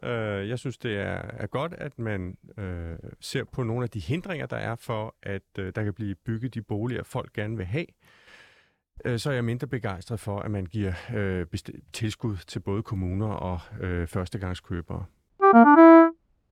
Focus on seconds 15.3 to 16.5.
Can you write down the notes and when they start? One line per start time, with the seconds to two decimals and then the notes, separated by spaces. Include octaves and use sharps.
15.42 G4
15.54 A#3
15.65 D4
15.76 E4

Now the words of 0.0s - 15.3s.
Uh, jeg synes, det er, er godt, at man uh, ser på nogle af de hindringer, der er for, at uh, der kan blive bygget de boliger, folk gerne vil have. Øh, så er jeg mindre begejstret for, at man giver øh, tilskud til både kommuner og øh, førstegangskøbere.